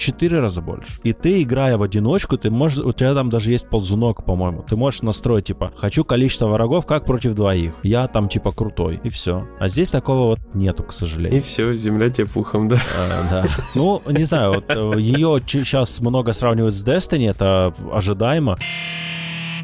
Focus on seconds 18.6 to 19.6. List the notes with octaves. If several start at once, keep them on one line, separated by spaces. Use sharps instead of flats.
E3 F5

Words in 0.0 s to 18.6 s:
четыре раза больше. И ты, играя в одиночку, ты можешь, у тебя там даже есть ползунок, по-моему. Ты можешь настроить, типа, хочу количество врагов как против двоих. Я там, типа, крутой. И все. А здесь такого вот нету, к сожалению. И все, земля тебе пухом, да? А, да. Ну, не знаю, вот э, ее сейчас много сравнивают с Destiny, это ожидаемо,